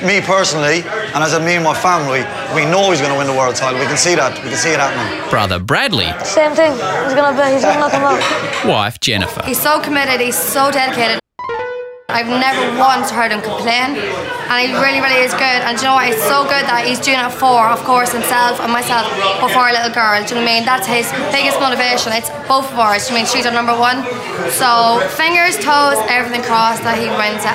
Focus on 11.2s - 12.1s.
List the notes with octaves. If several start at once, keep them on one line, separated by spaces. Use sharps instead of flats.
B5
C6
A#4
A5
B4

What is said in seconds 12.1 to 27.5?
I've never once heard him complain. And he really, really is good. And you know what? It's so good that he's doing it for, of course, himself and myself, but for a little girl. Do you know what I mean? That's his biggest motivation. It's both of ours. Do you mean? She's our number one. So fingers, toes, everything crossed that he wins it.